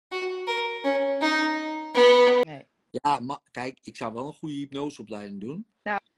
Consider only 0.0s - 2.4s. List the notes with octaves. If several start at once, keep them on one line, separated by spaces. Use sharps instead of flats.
F#4
A#4
C#4
D#4
B3